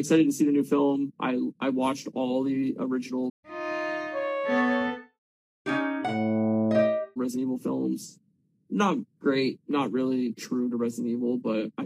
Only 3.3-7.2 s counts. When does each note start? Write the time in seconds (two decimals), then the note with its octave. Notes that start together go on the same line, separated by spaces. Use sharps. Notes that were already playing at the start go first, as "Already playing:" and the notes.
3.49 D#4 F4
4.14 C#5
4.46 B3 A4
5.66 C#4 D#4 G4
6.04 A2 F#5
6.71 G4 D#5